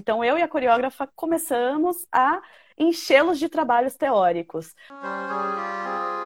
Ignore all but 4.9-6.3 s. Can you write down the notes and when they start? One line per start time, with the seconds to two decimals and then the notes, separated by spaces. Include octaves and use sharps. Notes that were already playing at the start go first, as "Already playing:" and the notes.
Already playing: C#4
5.03 G3 C5
5.29 G3 G#4
5.56 F4 G4
5.84 C4 G#4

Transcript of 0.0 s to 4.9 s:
Então, eu e a coreógrafa começamos a enchê-los de trabalhos teóricos,